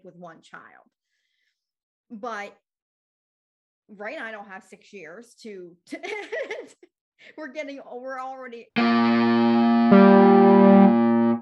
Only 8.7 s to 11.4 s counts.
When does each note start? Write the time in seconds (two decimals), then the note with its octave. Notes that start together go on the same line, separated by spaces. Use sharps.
8.78 A#2 A#3
9.91 G3